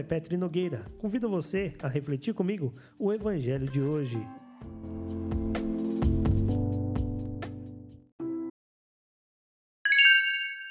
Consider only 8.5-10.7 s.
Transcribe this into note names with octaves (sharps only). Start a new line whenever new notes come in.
G#6
C#7
F7
G6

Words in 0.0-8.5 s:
é Petri Nogueira. Convido você a refletir comigo o Evangelho de hoje.